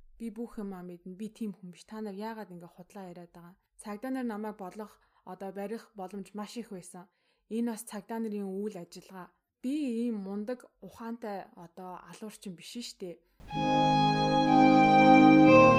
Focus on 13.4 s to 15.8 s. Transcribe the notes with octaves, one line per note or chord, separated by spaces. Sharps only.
D#3 G#3 C4 D#4 G#5
D#3 G#3 C4 D#4
D#3 G#3 C4 D#4 G5
D#3 G#3 C4 D#4
A#2 G3 A#3 C5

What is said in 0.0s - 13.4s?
Би бүх юмаа мэднэ. Би тийм хүн биш. Та нар яагаад ингэ худлаа яриад байгаа? Цагдаа нар намайг бодлох одоо барих боломж маш их байсан. Энэ бас цагдаа нарын үйл ажиллагаа. Би ийм мундаг ухаантай одоо алуурчин биш штэ.